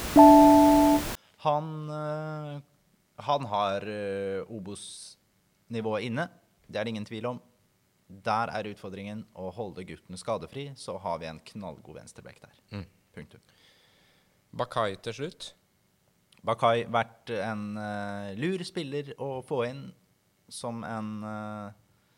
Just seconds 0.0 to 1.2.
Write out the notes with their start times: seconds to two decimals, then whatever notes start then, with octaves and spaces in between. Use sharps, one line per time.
0.16 D4 E5 A5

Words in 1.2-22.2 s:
Han, han har Obos-nivået inne. Det er det ingen tvil om. Der er utfordringen å holde gutten skadefri, så har vi en knallgod venstreback der. Mm. Punktum. Bakai til slutt. Bakai vært en uh, lur spiller å få inn som en uh,